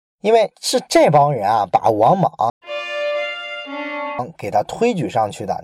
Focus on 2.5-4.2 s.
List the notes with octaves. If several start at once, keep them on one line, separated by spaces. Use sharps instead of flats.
F4 D5
F5
C#4 D4